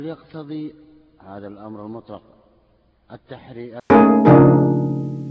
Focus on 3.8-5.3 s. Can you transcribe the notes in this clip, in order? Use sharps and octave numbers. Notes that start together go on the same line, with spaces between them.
A3 A#3 C#4 D#4 G#4
C#3 F3 D4 D#4 G#4 A#4